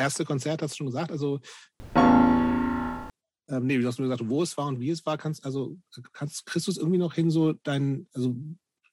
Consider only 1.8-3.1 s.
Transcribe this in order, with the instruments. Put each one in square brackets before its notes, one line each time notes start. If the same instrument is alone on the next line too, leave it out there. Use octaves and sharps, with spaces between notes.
[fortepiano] A1 E2 C#4 F5 C#6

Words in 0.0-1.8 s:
erste Konzert hast du schon gesagt. Also